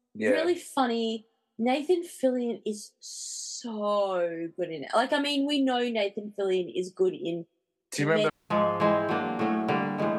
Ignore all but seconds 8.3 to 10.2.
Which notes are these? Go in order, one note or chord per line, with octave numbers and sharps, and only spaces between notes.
G#2 F3 G#3
E3 G#3 C4
F#3 A#3 D4
A2 F#3 A3 C#4
D3 G3 A#3
A2 E3 G#3